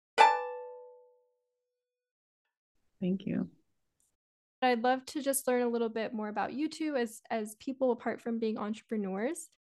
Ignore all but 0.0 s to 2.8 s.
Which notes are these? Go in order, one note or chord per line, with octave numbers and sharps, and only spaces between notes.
B4 D5 G#5 A5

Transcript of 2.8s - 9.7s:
Thank you. I'd love to just learn a little bit more about you two as as people apart from being entrepreneurs.